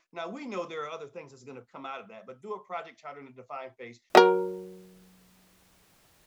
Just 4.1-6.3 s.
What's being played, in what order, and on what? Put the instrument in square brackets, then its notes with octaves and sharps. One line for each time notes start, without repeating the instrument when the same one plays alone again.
[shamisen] F#3 A#4